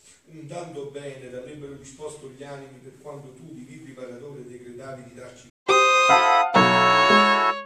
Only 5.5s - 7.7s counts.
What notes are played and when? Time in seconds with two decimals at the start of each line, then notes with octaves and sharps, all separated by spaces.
5.69 G4 C5 D#6
6.09 E4 A4 F5 F#5 A5 B5
6.54 B1 E4 F#4 A4 C#5 A#5
7.10 G#3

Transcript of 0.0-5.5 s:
un tanto bene, avrebbero disposto gli animi per quando tu, divino riparatore, decretavi di darci